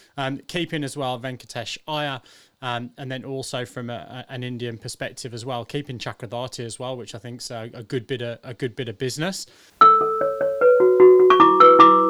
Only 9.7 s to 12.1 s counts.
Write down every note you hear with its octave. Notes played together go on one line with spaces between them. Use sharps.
A4 E6
A4
C#5
C#5
B4
F#4
F#4
F#4
C#6
E4 D6
B4 E6
E4 D6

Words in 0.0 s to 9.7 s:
Um, keeping as well Venkatesh Iyer. Um, and then also from a, an Indian perspective as well, keeping Chakravarti as well, which I think is a, a, good bit of a good bit of business.